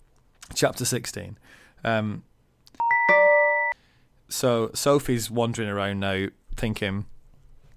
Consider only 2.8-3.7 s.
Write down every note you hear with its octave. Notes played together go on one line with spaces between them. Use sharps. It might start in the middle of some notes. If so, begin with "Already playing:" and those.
Already playing: A#5
B6
D5 B6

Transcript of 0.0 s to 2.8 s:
Chapter sixteen. Um,